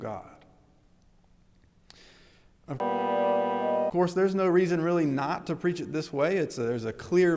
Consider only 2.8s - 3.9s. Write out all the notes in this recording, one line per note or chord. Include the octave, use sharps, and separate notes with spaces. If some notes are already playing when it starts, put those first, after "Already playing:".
Already playing: A#2 G3 B3
D5
D#5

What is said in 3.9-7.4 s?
course, there's no reason really not to preach it this way. It's a, there's a clear